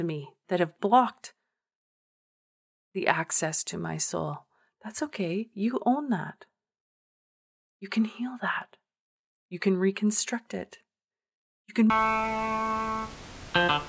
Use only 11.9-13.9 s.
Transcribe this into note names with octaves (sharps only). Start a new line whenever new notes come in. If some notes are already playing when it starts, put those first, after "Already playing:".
Already playing: A3
F3
D3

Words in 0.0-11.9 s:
me that have blocked the access to my soul. That's okay. You own that. You can heal that. You can reconstruct it. You can